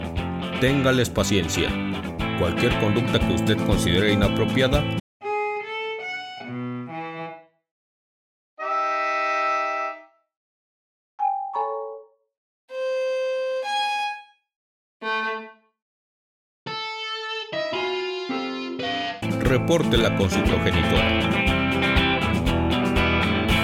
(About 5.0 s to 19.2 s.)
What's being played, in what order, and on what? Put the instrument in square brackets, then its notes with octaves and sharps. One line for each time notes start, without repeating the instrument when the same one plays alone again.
[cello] G#4
A4
F#5
B2
E3
[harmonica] D#4 G4 E5
[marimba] G5 G#5
A4 C#5 G#5 A#5 B5 C#6
[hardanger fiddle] C5
G#5
[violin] A3
[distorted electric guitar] A4
[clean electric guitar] E4 D#5 [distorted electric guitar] E5
[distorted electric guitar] F4 [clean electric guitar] F#4 G#5 B5
[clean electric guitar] C4 G4 A4
[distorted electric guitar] B4 F5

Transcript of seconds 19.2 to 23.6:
repórtela con su progenitora.